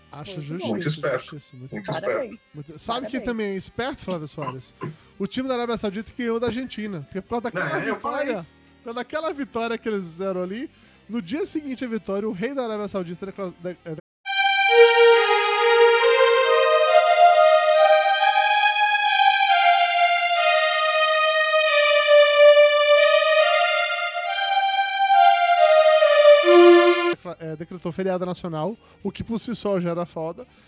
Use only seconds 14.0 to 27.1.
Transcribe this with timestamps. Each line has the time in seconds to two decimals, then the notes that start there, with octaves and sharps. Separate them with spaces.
14.24 G5
14.67 A#4
15.11 G#4
15.55 A#4
15.98 C5
16.42 D#5
16.85 F5
17.29 D#5
17.73 G5
18.16 G#5
19.02 G5
19.47 F5
19.90 F5
20.34 D#5
21.64 D5
22.94 D#5
23.37 F5
24.25 G5
25.12 F5
25.55 D#5
25.99 D5
26.42 F4